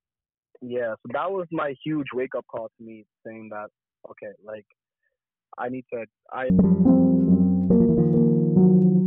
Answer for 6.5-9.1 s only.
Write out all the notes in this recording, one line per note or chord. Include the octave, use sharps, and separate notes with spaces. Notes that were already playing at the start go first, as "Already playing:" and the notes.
Already playing: F#2
G#3
F3 G3
C4
F#2
F#3 A#3
F3
E3
D#3 F3
A#3
F#3